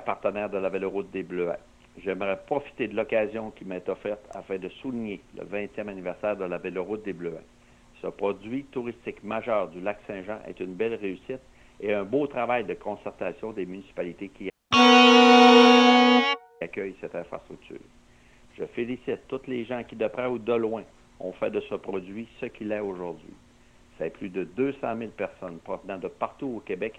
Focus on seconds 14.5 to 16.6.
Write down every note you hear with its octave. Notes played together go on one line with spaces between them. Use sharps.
B3 C#4 A#4 F#5